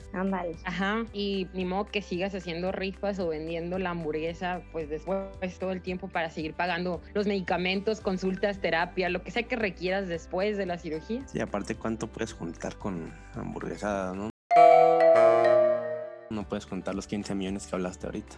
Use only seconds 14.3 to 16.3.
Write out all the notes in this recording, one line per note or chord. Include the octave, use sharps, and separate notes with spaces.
F5
E3 E5
F#5
E5
A#2 E5
D#5